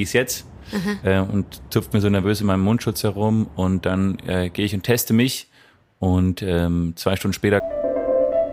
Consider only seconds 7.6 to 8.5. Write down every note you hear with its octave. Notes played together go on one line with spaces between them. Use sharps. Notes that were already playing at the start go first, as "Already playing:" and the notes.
Already playing: E5
D5
C5
C5
C5
D5
E5